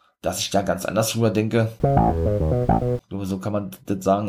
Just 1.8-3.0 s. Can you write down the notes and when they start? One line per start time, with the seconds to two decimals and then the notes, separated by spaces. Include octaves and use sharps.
1.83 C#3
1.96 A1
2.08 E2
2.26 G#2
2.40 D#2
2.51 B2
2.68 A1
2.81 B2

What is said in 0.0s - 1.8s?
dass ich da ganz anders drüber denke.